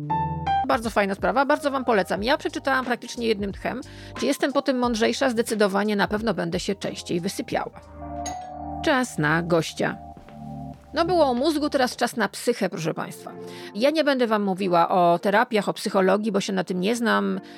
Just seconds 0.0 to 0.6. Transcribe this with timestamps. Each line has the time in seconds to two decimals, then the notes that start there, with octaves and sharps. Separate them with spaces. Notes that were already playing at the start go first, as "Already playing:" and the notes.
Already playing: D3
0.10 E2 A5
0.47 G5